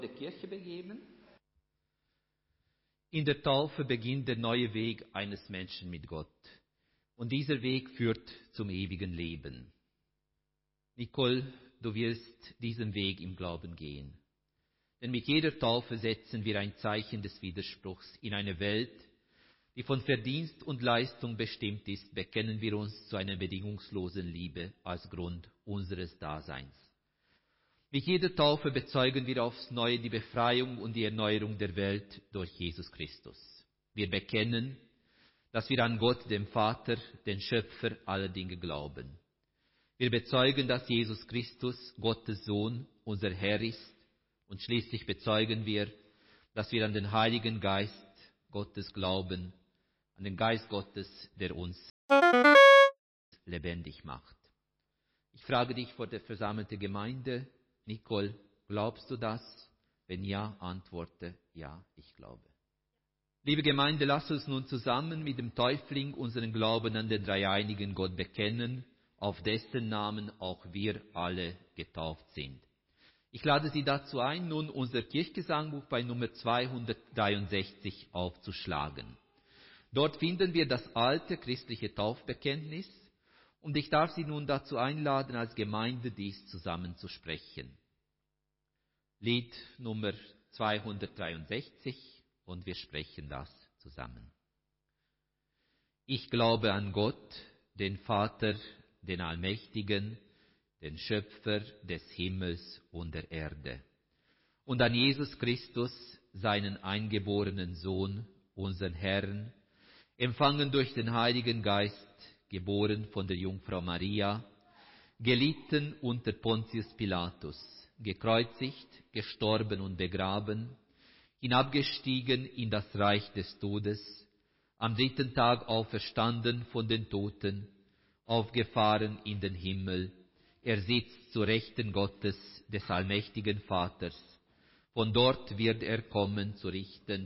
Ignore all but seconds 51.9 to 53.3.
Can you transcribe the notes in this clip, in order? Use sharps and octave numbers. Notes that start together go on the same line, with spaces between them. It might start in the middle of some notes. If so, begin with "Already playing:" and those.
C#4
F4
B3
D4
C#5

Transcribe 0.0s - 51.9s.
der Kirche begeben. In der Taufe beginnt der neue Weg eines Menschen mit Gott. Und dieser Weg führt zum ewigen Leben. Nicole, du wirst diesen Weg im Glauben gehen. Denn mit jeder Taufe setzen wir ein Zeichen des Widerspruchs in eine Welt, die von Verdienst und Leistung bestimmt ist, bekennen wir uns zu einer bedingungslosen Liebe als Grund unseres Daseins. Mit jeder Taufe bezeugen wir aufs Neue die Befreiung und die Erneuerung der Welt durch Jesus Christus. Wir bekennen, dass wir an Gott, dem Vater, den Schöpfer aller Dinge glauben. Wir bezeugen, dass Jesus Christus, Gottes Sohn, unser Herr ist, und schließlich bezeugen wir, dass wir an den Heiligen Geist Gottes glauben, an den Geist Gottes, der uns